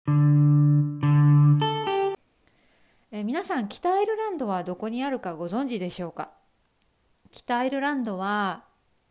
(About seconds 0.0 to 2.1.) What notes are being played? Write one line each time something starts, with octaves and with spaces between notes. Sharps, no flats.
D3
D3
A4
G4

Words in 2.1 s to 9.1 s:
え皆さん北アイルランドはどこにあるかご存知でしょうか？北アイルランドは